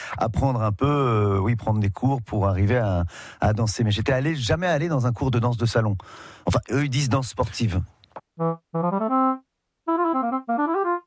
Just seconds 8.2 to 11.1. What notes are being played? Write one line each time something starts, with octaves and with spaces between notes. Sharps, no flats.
E3
E3
F3
G3
A3
C4
E4
F4
E4
C4
A#3
C4
A#3
D4
E4
G4
F4